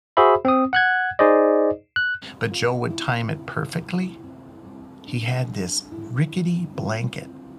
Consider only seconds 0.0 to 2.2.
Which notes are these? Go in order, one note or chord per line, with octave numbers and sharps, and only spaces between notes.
F#4 G#4 C5 E5 B5
C4 D#6
F#5 F#6 G#6
D#4 G#4 C5 D5 D#5
F#6